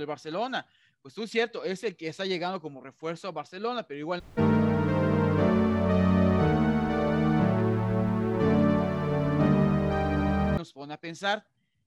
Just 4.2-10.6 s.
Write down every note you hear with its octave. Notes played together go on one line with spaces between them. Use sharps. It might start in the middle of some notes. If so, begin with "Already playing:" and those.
G2 D#3 A3 A#4
C5
F#2 F#3 A3 D5
D#5
D#2 D#3 A3 F#5
D5
A2 F#3 A3
F#2 D3 A3 D5
D#2 D3 G3 D#5
G5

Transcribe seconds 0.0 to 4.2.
Barcelona, pues tú es cierto, es el que está llegando como refuerzo a Barcelona, pero igual